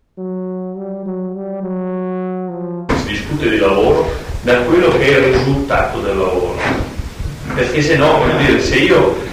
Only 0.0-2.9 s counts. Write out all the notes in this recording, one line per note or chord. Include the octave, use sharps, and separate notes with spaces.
F#3
G3
F#3
G3
F#3
F3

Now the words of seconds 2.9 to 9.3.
discute di lavoro, da quello che è il risultato del lavoro. Perché se no, voglio dire, se io,